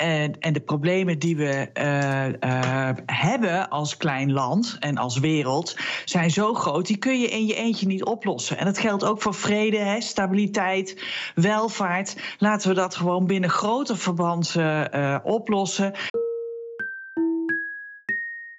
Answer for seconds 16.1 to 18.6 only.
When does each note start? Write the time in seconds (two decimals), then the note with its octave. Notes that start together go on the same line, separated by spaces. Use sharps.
16.14 A#4
16.79 G6
17.17 E4
17.49 G#6
18.09 A#6